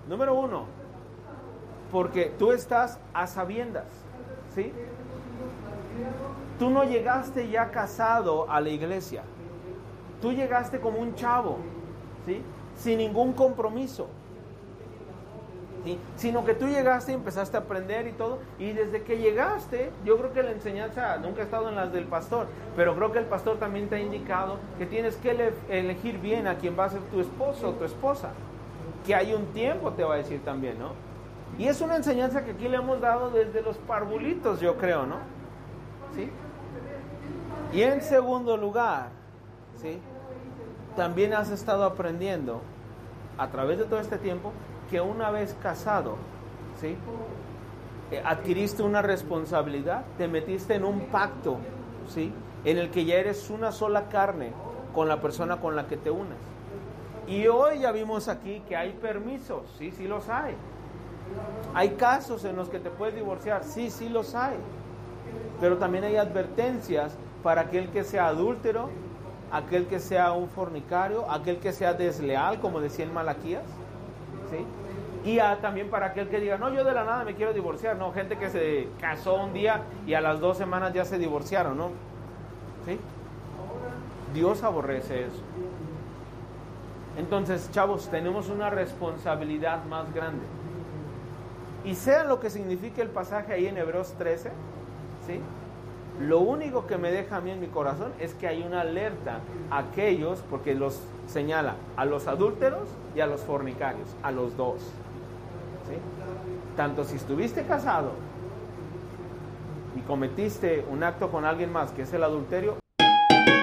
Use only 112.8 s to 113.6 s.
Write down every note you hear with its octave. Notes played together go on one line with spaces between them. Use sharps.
G#5
G5
C#5